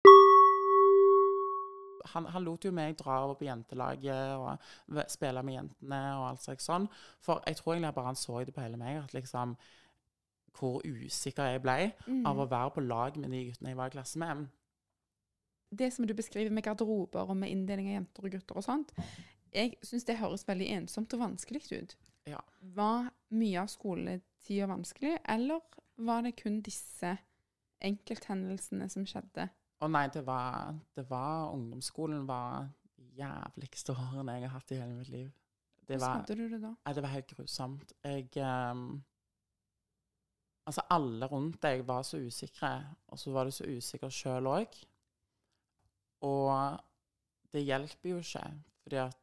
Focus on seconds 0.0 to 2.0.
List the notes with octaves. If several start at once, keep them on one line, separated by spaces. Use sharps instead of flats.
G4 C#6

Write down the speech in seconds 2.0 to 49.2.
han, han lot jo meg dra over på jentelaget og spille med jentene og alt slags sånn. For jeg tror egentlig bare han så det på hele meg, at liksom Hvor usikker jeg ble av å være på lag med de guttene jeg var i klasse med. det som du beskriver med garderober og med inndeling av jenter og gutter og sånt, jeg syns det høres veldig ensomt og vanskelig ut. Ja. Var mye av skoletida vanskelig, eller var det kun disse enkelthendelsene som skjedde? Å nei, det var, det var Ungdomsskolen var jævligste årene jeg har hatt i hele mitt liv. Det Hvordan var, hadde du det da? nei, det var helt grusomt. Jeg ehm, Altså, alle rundt deg var så usikre, og så var du så usikker sjøl òg. Og det hjelper jo ikke, fordi at